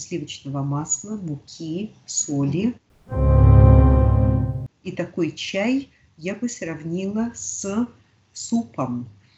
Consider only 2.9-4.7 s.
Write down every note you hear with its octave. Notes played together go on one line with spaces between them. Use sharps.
C#2 G#2 B2 C4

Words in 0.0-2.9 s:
сливочного масла, муки, соли.